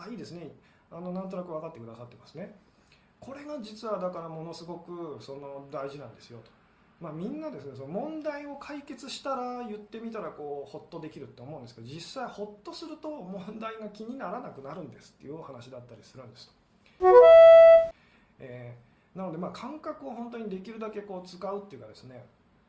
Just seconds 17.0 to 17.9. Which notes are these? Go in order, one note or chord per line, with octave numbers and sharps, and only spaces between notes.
F#4
B4
E5